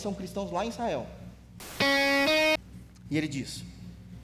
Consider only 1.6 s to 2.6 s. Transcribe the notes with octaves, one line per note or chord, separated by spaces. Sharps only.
C#4
D#4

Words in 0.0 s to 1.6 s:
e são cristãos lá em Israel.